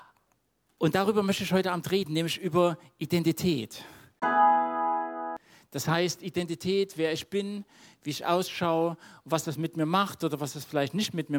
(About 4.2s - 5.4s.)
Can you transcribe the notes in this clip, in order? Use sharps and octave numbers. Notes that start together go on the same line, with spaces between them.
B3 E4 G#4 B4